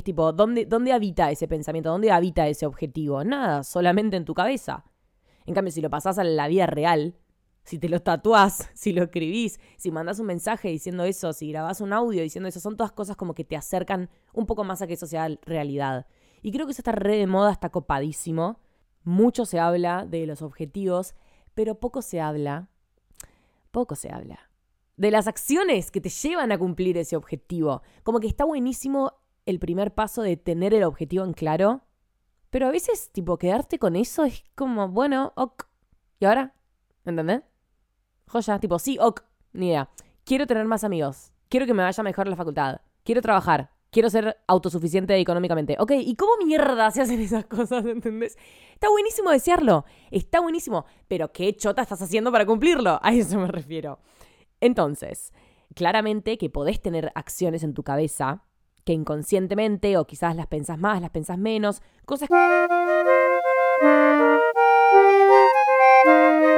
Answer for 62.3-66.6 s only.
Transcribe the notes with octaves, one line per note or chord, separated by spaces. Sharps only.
F4 G5
D#5
F4 F5
D#5
C5 D#5
F5
C5
F5
D4 D#5
A#4 D#5
A#4 G5
G4
C5 A#5
G#5
C5
G5
D#4 F5
C5 D#5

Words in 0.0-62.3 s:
es tipo, ¿dónde, ¿dónde habita ese pensamiento? ¿Dónde habita ese objetivo? Nada, solamente en tu cabeza. En cambio, si lo pasás a la vida real, si te lo tatuás, si lo escribís, si mandás un mensaje diciendo eso, si grabás un audio diciendo eso, son todas cosas como que te acercan un poco más a que eso sea realidad. Y creo que eso está re de moda, está copadísimo. Mucho se habla de los objetivos, pero poco se habla, poco se habla de las acciones que te llevan a cumplir ese objetivo. Como que está buenísimo el primer paso de tener el objetivo en claro, pero a veces, tipo, quedarte con eso es como, bueno, ok. ¿Y ahora? ¿Entendés? Joya, tipo, sí, ok, ni idea. Quiero tener más amigos. Quiero que me vaya mejor la facultad. Quiero trabajar quiero ser autosuficiente económicamente. Ok, ¿y cómo mierda se hacen esas cosas, entendés? Está buenísimo desearlo, está buenísimo, pero ¿qué chota estás haciendo para cumplirlo? A eso me refiero. Entonces, claramente que podés tener acciones en tu cabeza que inconscientemente o quizás las pensás más, las pensás menos, cosas